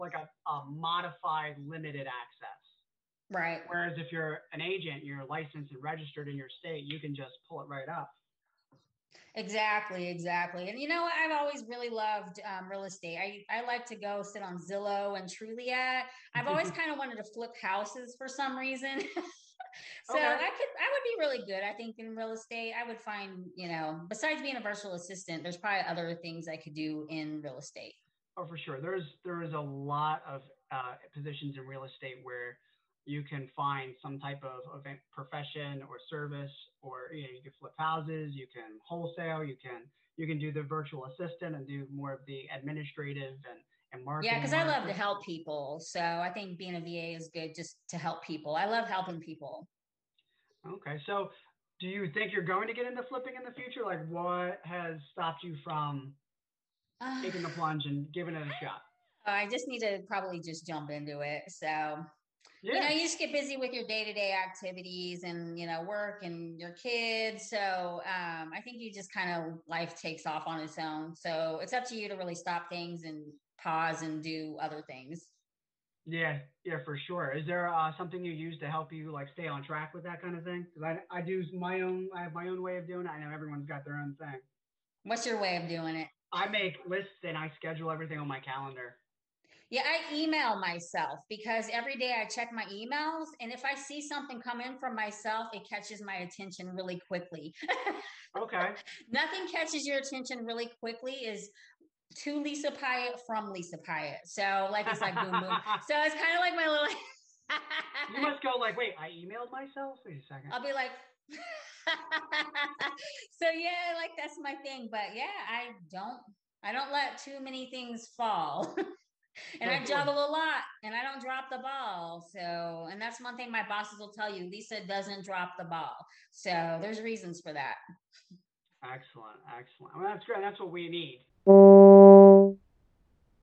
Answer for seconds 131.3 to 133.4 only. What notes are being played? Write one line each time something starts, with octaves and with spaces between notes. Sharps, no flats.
G3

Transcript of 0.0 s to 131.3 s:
like a, a modified limited access. Right. Whereas if you're an agent, you're licensed and registered in your state, you can just pull it right up. Exactly, exactly. And you know, what? I've always really loved um, real estate. I, I like to go sit on Zillow and Trulia. I've always kind of wanted to flip houses for some reason. so okay. I could, I would be really good. I think in real estate, I would find, you know, besides being a virtual assistant, there's probably other things I could do in real estate. Oh, for sure. There's there is a lot of uh, positions in real estate where you can find some type of event profession or service or you know you can flip houses you can wholesale you can you can do the virtual assistant and do more of the administrative and and marketing yeah because i love to help people. So i think being a va is good just to help people. I love helping people. Okay so do you think you're going to get into flipping in the future? Like what has stopped you from uh, taking the plunge and giving it a shot? I just need to probably just jump into it. So yeah. you know you just get busy with your day-to-day activities and you know work and your kids. So um, i think you just kind of life takes off on its own. So it's up to you to really stop things and pause and do other things. Yeah. Yeah for sure. Is there uh, something you use to help you like stay on track with that kind of thing? Because I, I do my own i have my own way of doing it. I know everyone's got their own thing. What's your way of doing it? I make lists and i schedule everything on my calendar yeah, I email myself because every day I check my emails. And if I see something come in from myself, it catches my attention really quickly. okay. Nothing catches your attention really quickly is to Lisa Piatt from Lisa Piatt. So, like, it's like boom, boom. So, it's kind of like my little. you must go, like, wait, I emailed myself? Wait a second. I'll be like, so yeah, like that's my thing. But yeah, I don't I don't let too many things fall. and I juggle a lot and I don't drop the ball. So, and that's one thing my bosses will tell you Lisa doesn't drop the ball. So, there's reasons for that. Excellent. Excellent. Well, that's great. That's what we need.